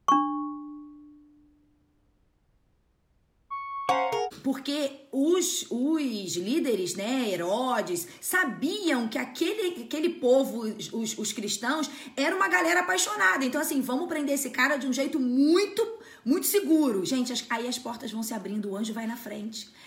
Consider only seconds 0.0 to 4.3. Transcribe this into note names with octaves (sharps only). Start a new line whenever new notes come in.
D4 C#6
C#6
C#4 C5 F5 F#5 A#5 C#6
G#4 A#4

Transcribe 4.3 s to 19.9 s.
Porque os, os líderes, né, Herodes, sabiam que aquele, aquele povo, os, os cristãos, era uma galera apaixonada. Então, assim, vamos prender esse cara de um jeito muito muito seguro. Gente, as- aí as portas vão se abrindo, o anjo vai na frente.